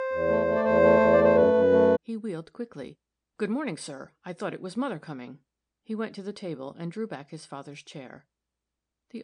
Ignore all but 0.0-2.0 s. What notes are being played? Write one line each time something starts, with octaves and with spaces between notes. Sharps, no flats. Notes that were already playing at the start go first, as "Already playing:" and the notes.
Already playing: C5
E2
A3
A3
D5
E2 C5
A3
E2
D5
A3
C5
F#2 B4
F#2
A3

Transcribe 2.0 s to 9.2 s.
he wheeled quickly. "Good morning, sir. I thought it was mother coming." He went to the table and drew back his father's chair. The